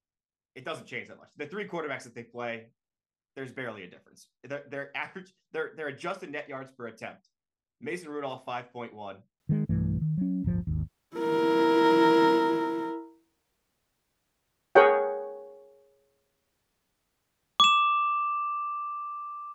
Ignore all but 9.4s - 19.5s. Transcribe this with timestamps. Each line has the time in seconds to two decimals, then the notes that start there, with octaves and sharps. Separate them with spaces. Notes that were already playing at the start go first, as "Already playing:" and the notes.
9.49 D#3 G#3
9.69 B1 G2 E3 A3
10.01 D#3
10.17 F#3 C#4
10.44 D1 G1 F3
10.67 G#1 D#2
11.17 E4 A#4
14.75 G#4 A#4 C#5 F#5 G5
17.60 D6 E7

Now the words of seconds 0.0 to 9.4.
it doesn't change that much. The three quarterbacks that they play, there's barely a difference. Their, their average, their their adjusted net yards per attempt. Mason Rudolph 5.1,